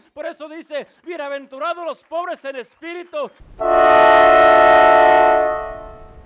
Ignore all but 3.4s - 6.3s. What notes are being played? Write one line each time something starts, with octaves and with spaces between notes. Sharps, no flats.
D4 F4 F#4 A4 D#5 E5